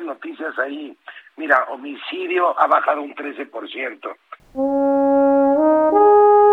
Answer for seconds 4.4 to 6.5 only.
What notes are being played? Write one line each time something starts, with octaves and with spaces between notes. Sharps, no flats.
C#4
D#4
G#4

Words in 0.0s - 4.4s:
noticias ahí. Mira, homicidio ha bajado un 13%,